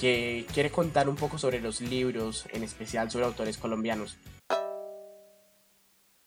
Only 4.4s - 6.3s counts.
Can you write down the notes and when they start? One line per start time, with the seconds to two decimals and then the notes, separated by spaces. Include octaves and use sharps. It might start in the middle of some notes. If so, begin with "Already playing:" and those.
4.50 G3 D#5 E5